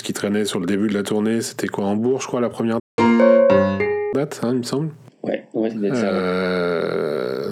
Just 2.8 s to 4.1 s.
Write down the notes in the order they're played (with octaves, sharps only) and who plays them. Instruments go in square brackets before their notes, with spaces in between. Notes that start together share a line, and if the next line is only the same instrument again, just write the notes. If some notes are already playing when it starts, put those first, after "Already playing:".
[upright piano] A#3 F4 A#5
[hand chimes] C5 C#5
[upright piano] G2
[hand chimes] G#4 [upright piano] C7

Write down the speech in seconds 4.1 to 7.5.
date, hein, il me semble? Ouais, ouais, euh,